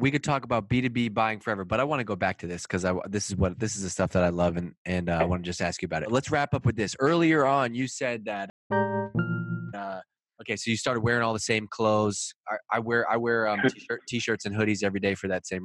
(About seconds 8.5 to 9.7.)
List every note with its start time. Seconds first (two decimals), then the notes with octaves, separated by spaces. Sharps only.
8.70 A2 G#3 G4 D5 A#5 G6
9.15 A#2 E3 F3 F6